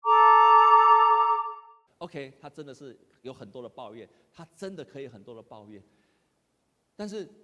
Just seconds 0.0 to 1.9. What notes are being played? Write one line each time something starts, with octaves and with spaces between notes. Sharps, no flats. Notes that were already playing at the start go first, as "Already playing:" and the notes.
A4 A#5 D6